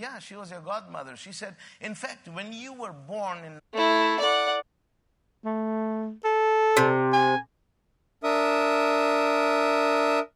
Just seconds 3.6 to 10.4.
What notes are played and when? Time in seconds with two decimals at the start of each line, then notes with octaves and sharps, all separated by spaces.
3.74 A3 E4
4.19 D5 F#5
5.45 A3
6.24 A4
6.77 C3
7.13 G#5
8.23 D4 A#4 E5 D#6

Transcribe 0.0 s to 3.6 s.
Yeah, she was your godmother. She said, In fact, when you were born in